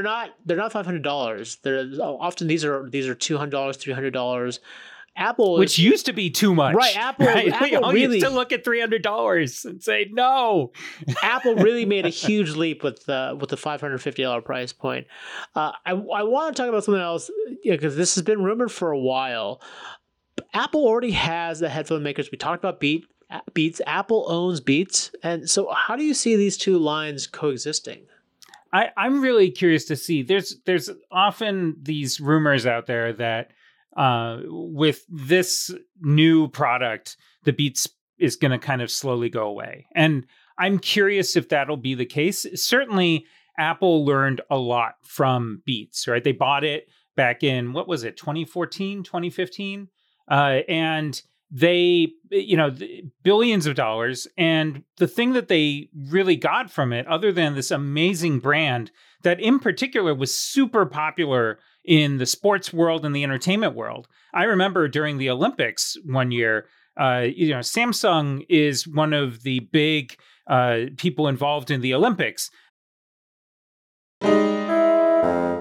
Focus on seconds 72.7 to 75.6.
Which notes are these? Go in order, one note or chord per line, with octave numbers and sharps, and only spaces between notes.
G3 G#3 D#4
E4
F2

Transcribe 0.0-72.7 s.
not they're not five hundred dollars. They're often these are these are two hundred dollars, three hundred dollars. Apple, which is, used to be too much, right? Apple, right? Apple really used to look at three hundred dollars and say no. Apple really made a huge leap with the with the five hundred fifty dollar price point. Uh, I I want to talk about something else because this has been rumored for a while. Apple already has the headphone makers. We talked about Beat Beats. Apple owns Beats, and so how do you see these two lines coexisting? I, I'm really curious to see. There's there's often these rumors out there that uh, with this new product, the Beats is going to kind of slowly go away. And I'm curious if that'll be the case. Certainly, Apple learned a lot from Beats, right? They bought it back in, what was it, 2014, 2015? Uh, and they, you know, billions of dollars. And the thing that they really got from it, other than this amazing brand that in particular was super popular in the sports world and the entertainment world. I remember during the Olympics one year, uh, you know, Samsung is one of the big uh, people involved in the Olympics.